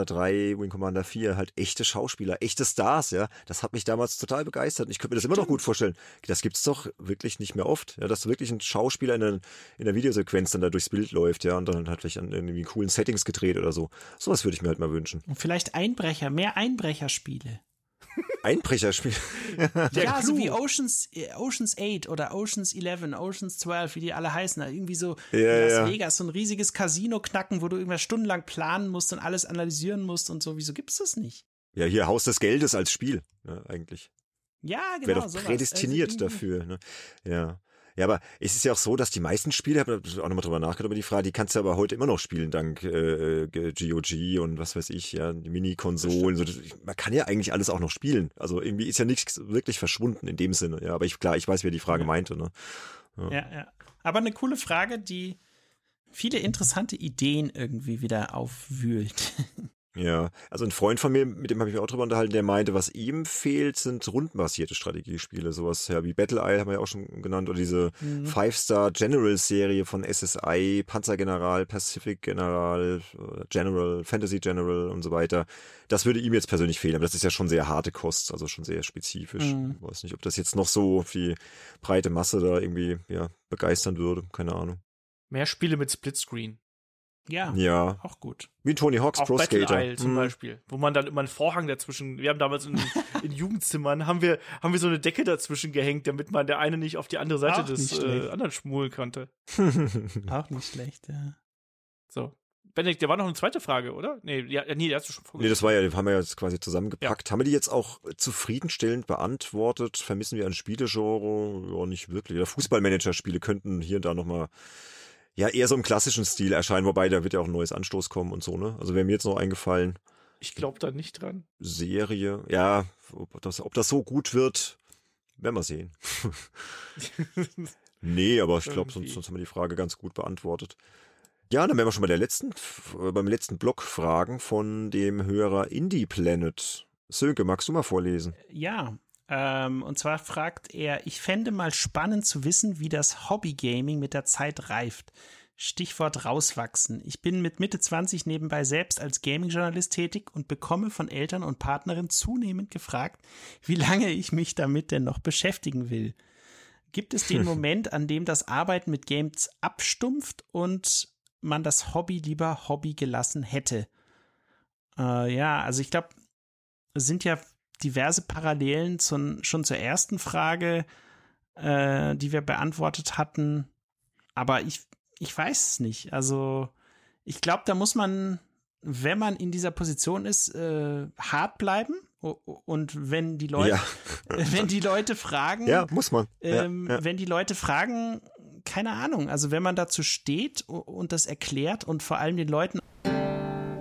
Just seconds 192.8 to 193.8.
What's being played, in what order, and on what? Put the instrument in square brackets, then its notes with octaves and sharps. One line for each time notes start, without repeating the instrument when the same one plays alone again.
[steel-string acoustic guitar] D2 C3 G3 D4